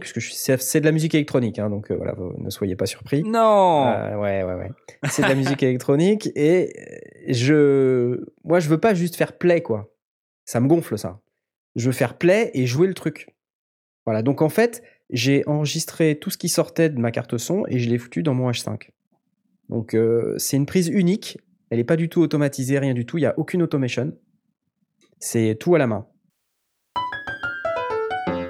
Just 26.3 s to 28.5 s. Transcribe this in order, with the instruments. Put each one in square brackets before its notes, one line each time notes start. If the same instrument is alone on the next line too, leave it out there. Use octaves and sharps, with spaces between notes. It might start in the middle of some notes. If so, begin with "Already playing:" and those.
[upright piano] B5
G#6
G6
F6
E5
B4
A4
F#5
F2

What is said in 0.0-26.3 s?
puisque c'est de la musique électronique, hein, donc euh, voilà, vous ne soyez pas surpris. Non. Euh, ouais, ouais, ouais. C'est de la musique électronique et je, moi, je veux pas juste faire play, quoi. Ça me gonfle, ça. Je veux faire play et jouer le truc. Voilà. Donc, en fait, j'ai enregistré tout ce qui sortait de ma carte son et je l'ai foutu dans mon H5. Donc, euh, c'est une prise unique. Elle n'est pas du tout automatisée, rien du tout. Il n'y a aucune automation. C'est tout à la main,